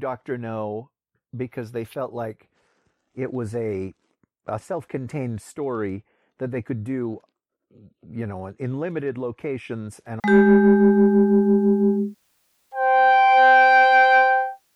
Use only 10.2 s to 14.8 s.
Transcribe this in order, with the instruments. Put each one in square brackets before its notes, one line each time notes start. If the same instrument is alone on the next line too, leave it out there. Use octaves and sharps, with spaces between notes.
[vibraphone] G#3 G4
[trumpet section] C5 G5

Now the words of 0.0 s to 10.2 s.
Doctor No because they felt like it was a a self-contained story that they could do, you know, in limited locations and